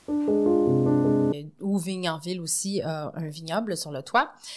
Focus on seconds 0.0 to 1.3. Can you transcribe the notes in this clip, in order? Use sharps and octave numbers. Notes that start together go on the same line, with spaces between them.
D4
G#3
F4
C3
D4
G#3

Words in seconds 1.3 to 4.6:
où Vignanville aussi a un vignoble sur le toit.